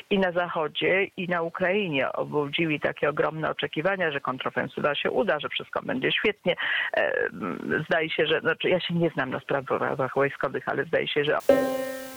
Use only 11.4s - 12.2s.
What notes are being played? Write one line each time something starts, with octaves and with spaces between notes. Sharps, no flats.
C4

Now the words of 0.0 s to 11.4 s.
i na Zachodzie, i na Ukrainie obudzili takie ogromne oczekiwania, że kontrofensywa się uda, że wszystko będzie świetnie. E, zdaje się, że, znaczy ja się nie znam na sprawach wojskowych, ale zdaje się, że